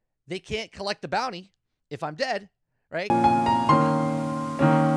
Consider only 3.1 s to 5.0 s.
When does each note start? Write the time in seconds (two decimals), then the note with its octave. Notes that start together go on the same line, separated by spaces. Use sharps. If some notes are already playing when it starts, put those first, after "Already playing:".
Already playing: A#2 F3 A#3 C#4 G#5
3.24 G#5
3.46 A#5
3.69 D#3 A#3 C#4 C6
4.59 D#3 A#3 C#4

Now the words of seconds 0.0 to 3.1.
they can't collect the bounty if I'm dead, right?